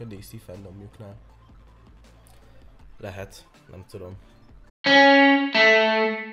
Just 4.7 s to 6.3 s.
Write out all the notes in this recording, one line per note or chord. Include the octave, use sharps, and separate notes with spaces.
C#4
A3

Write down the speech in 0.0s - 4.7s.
a DC fandomjuknál. Lehet, nem tudom.